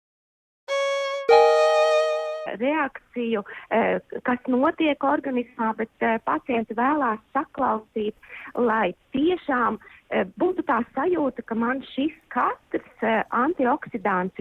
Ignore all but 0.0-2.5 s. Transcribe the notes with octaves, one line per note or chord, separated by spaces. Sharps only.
C#5
A#4 D#5 G5 G#5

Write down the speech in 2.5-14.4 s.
reakciju, kas notiek organismā, bet pacienti vēlās saklausīt, lai tiešām būtu tā sajūta, ka man šis katrs antioksidants